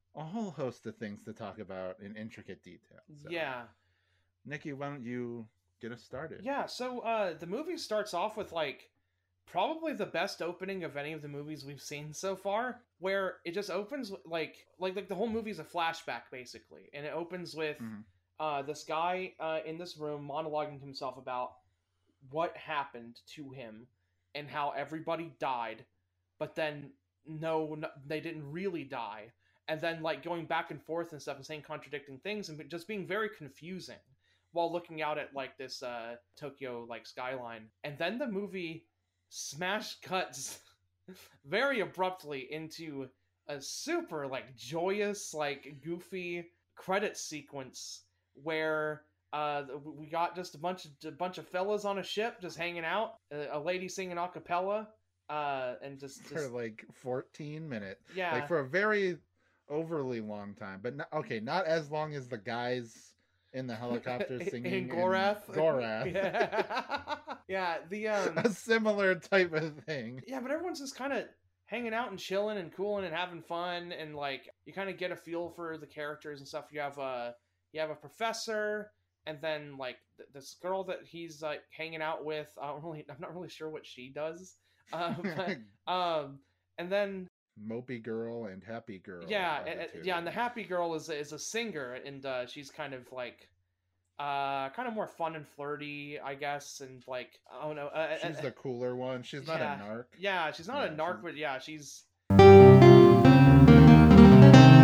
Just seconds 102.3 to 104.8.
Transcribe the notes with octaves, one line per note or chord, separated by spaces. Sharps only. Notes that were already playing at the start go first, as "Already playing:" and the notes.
Already playing: G2
G3 G4
C3
G3 F4
A#2
C#3 C4
D#2
D#3 A#3
C4
D#2 A#3
G3 C4
A#3
C4
C3
C#4
D#3 C4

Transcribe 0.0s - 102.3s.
a whole host of things to talk about in intricate detail. So, yeah. Nikki, why don't you get us started? Yeah. So uh, the movie starts off with like probably the best opening of any of the movies we've seen so far, where it just opens like like like the whole movie is a flashback basically, and it opens with Mhm. uh, this guy uh, in this room monologuing to himself about what happened to him and how everybody died, but then no, no they didn't really die. And then like going back and forth and stuff and saying contradicting things and just being very confusing while looking out at like this uh Tokyo like skyline. And then the movie smash cuts very abruptly into a super like joyous like goofy credit sequence where uh we got just a bunch of a bunch of fellas on a ship just hanging out a, a lady singing a cappella uh and just, For like 14 minutes. yeah Like for a very overly long time, but not, okay, not as long as the guys in the helicopter In- singing in Gorath. Gorath. yeah. yeah, the um a similar type of thing. yeah, but everyone's just kind of hanging out and chilling and cooling and having fun and like you kind of get a feel for the characters and stuff. You have a you have a professor and then like th- this girl that he's like hanging out with. I don't really I'm not really sure what she does. Uh, but, um and then Mopey girl and happy girl. yeah, are the and- two. yeah, and the happy girl is is a singer, and uh, she's kind of like, uh, kind of more fun and flirty, I guess, and like I don't know. Uh, She's uh, the cooler one. She's not yeah. a narc. yeah, she's not a yeah, narc, she's- but yeah, she's